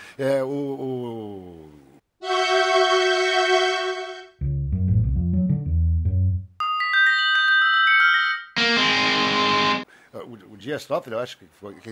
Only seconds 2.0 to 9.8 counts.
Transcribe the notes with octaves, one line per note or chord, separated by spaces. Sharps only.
F#4 E5 C#6 G6
C#2
F#2
A1
C2
F2
F#3
D3
E2
F#2
D#6
B6
G6
A#6
F#7
G6
G6
E6
E6
C#7
F6
A#6
A#3
G#3 C4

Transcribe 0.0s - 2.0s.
é, o, o,